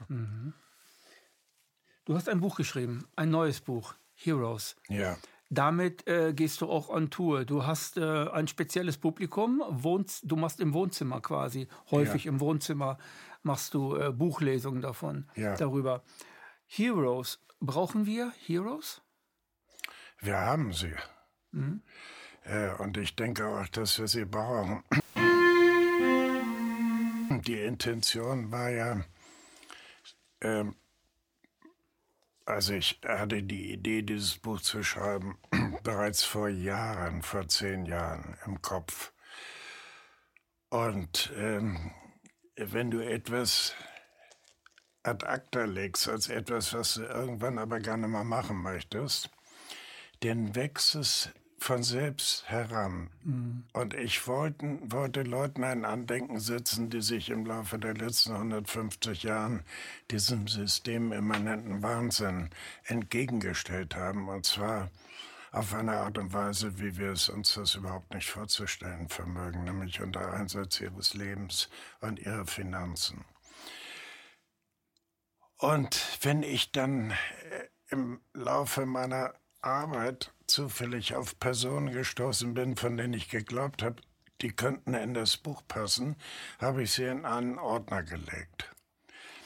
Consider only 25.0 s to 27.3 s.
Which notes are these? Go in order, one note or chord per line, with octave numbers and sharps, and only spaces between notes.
F4
C4
A#3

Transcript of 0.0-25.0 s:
Mhm. Du hast ein Buch geschrieben, ein neues Buch, Heroes. Ja. Damit äh, gehst du auch on Tour. Du hast äh, ein spezielles Publikum, wohnst, du machst im Wohnzimmer quasi, häufig ja. im Wohnzimmer machst du äh, Buchlesungen davon, ja. darüber. Heroes, brauchen wir Heroes? Wir haben sie. Mhm. Äh, und ich denke auch, dass wir sie brauchen.